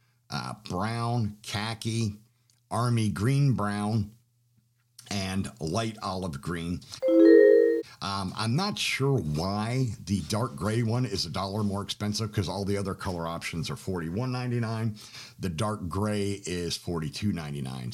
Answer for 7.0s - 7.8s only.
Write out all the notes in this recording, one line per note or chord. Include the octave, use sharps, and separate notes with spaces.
C5
E4
C5
G#4
A#4